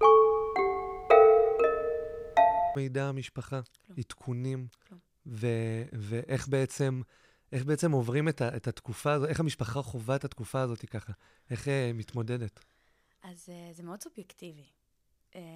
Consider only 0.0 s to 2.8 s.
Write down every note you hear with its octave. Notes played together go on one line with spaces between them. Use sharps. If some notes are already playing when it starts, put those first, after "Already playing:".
A4 G#5 C#6
G4 F#5
A4 A#4 C5 E5 F5 G5
A#4 D#5
E5 F5 A5